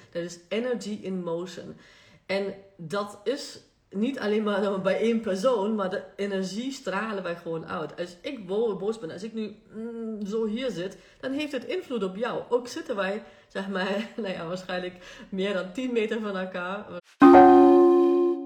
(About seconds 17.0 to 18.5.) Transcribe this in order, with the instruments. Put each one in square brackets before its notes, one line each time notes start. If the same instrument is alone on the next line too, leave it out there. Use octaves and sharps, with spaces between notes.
[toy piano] C#4 D#6 [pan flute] F4
[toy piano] C#5 F#5 A5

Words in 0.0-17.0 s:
Dat is energy in motion. En dat is niet alleen maar bij één persoon, maar de energie stralen wij gewoon uit. Als ik boos ben, als ik nu mm, zo hier zit, dan heeft het invloed op jou. Ook zitten wij, zeg maar, nou ja, waarschijnlijk meer dan 10 meter van elkaar.